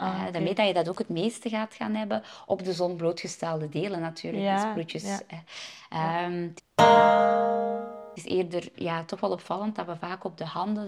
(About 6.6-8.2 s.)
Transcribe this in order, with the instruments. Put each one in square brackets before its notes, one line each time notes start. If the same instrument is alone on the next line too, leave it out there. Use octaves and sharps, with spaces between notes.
[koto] G#3 A#3